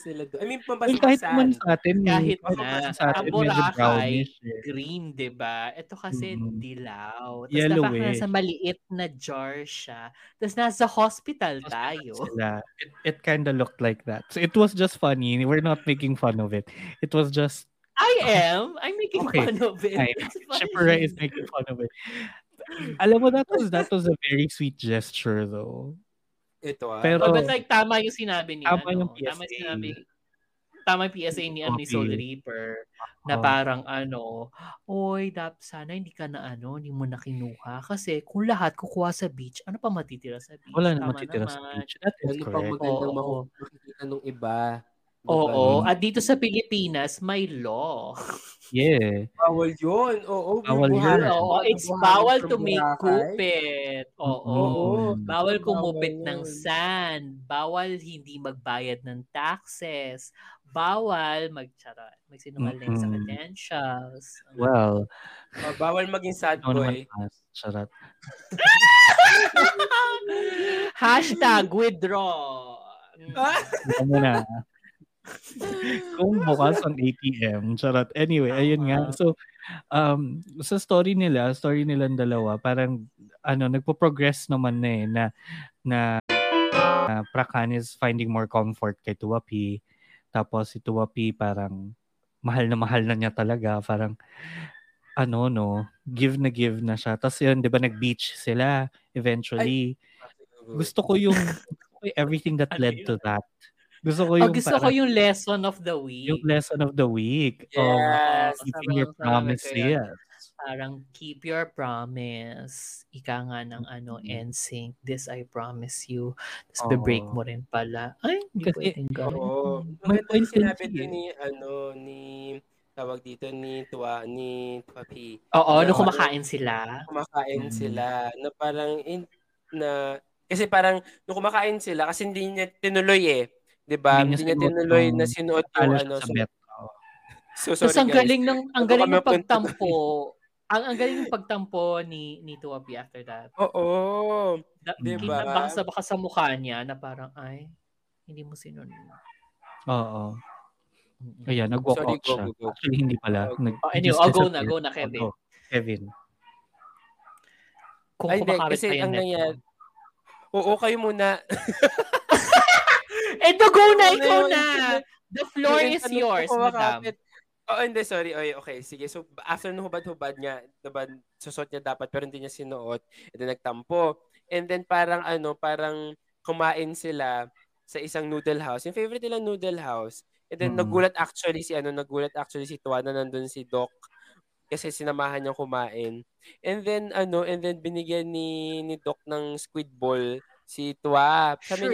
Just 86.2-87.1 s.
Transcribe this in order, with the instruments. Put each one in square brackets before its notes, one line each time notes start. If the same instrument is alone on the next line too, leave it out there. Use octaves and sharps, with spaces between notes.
[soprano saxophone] F4 [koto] B4 D5
[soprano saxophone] E4
[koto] F3 C4 G#4 [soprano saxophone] C#4